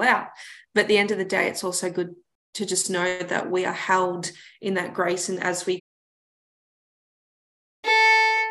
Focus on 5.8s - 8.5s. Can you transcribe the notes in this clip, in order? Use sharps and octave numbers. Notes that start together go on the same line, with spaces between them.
A4